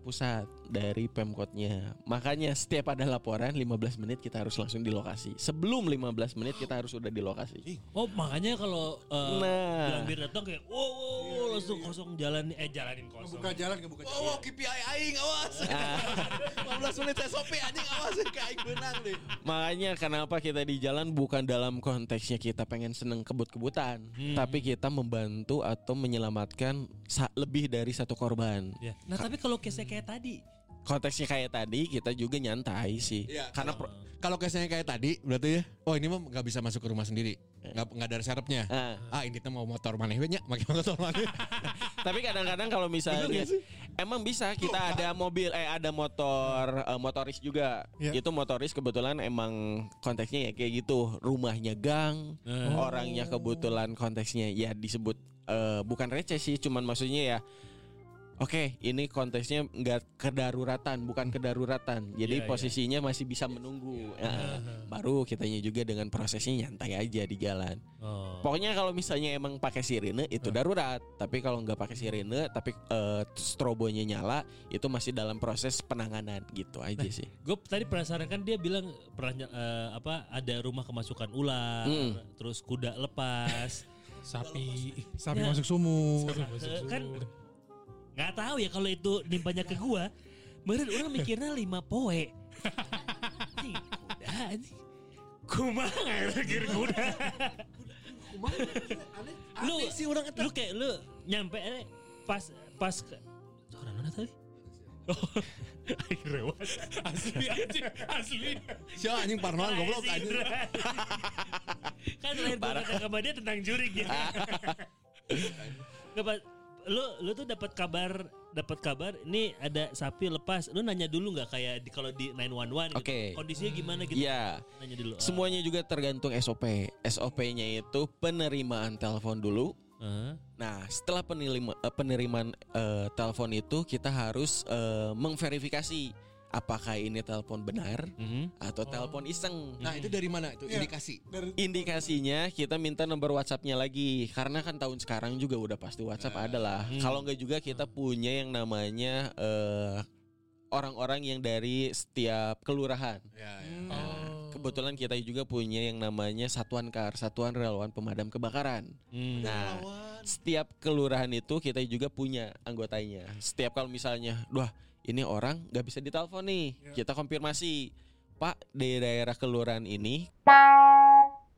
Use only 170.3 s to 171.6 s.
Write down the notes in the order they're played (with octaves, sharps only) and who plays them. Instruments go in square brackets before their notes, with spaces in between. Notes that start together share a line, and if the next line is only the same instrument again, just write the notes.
[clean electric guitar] C#4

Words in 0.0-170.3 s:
pusat dari Pemkotnya. Makanya setiap ada laporan 15 menit kita harus langsung di lokasi. Sebelum 15 menit kita harus sudah di lokasi. Oh makanya kalau uh, Nah. bilang bir datang kayak wow, wow, wow, langsung kosong jalan eh jalanin kosong. Buka jalan ke buka jalan. Oh, KPI aing awas. 15 menit SOP anjing awas ke aing benang deh. Makanya kenapa kita di jalan bukan dalam konteksnya kita pengen seneng kebut-kebutan, tapi kita membantu atau menyelamatkan lebih dari satu korban. Ya. Nah tapi kalau case kayak tadi, Konteksnya kayak tadi kita juga nyantai sih, Iya, karena kalau- pro- Kalau case-nya kayak tadi berarti ya. Oh, ini mah nggak bisa masuk ke rumah sendiri. Nggak nggak ada serepnya. Ah. Ah, ini tuh mau motor maneh we nya, make motor maneh. tapi kadang-kadang kalau misalnya emang bisa kita ada mobil eh ada motor eh, motoris juga. Iya. Itu motoris kebetulan emang konteksnya ya kayak gitu, rumahnya gang, orangnya kebetulan konteksnya ya disebut eh, bukan receh sih, cuman maksudnya ya Oke, ini konteksnya nggak kedaruratan, bukan kedaruratan. Jadi Iya, iya. posisinya masih bisa menunggu. Ya, baru kitanya juga dengan prosesnya nyantai aja di jalan. oh. Pokoknya kalau misalnya emang pakai sirine itu darurat, tapi kalau nggak pakai sirine tapi eh, strobonya nyala itu masih dalam proses penanganan gitu aja sih. gue tadi penasaran kan dia bilang pernah eh, apa ada rumah kemasukan ular, Hmm. terus kuda lepas. Sapi. Sapi Ya. masuk sumur. Eh, kan nggak tahu ya kalau itu nimpanya ke gua. Meren orang mikirnya lima poe. Nih, kuda. Kumaha ya mikir kuda. lu sih orang lu kayak lu nyampe eh, pas pas ke orang mana tadi? Oh, rewat. Asli anjing, asli. Siapa anjing parnoan goblok anjing. kan terakhir gue kata sama dia tentang jurig ya. Pak. Lu lu tuh dapat kabar dapat kabar ini ada sapi lepas. Lu nanya dulu nggak kayak di kalau di 911 gitu. Oke. Kondisinya gimana gitu? Iya. Nanya dulu. Ah. Semuanya juga tergantung SOP. SOP-nya itu penerimaan telepon dulu. Ah. Nah, setelah penerima, eh, penerimaan eh, telepon itu kita harus eh, mengverifikasi apakah ini telepon benar Mhm. atau telepon iseng. Nah, itu dari mana? Itu indikasi. Dari Indikasinya kita minta nomor WhatsApp-nya lagi karena kan tahun sekarang juga udah pasti WhatsApp ada lah. Kalau nggak juga kita punya yang namanya eh, orang-orang yang dari setiap kelurahan. Ya, ya. Nah, kebetulan kita juga punya yang namanya Satuan KAR, Satuan Relawan Pemadam Kebakaran. Nah, setiap kelurahan itu kita juga punya anggotanya. Setiap kalau misalnya, wah ini orang nggak bisa ditelepon nih, kita konfirmasi. Pak di daerah kelurahan ini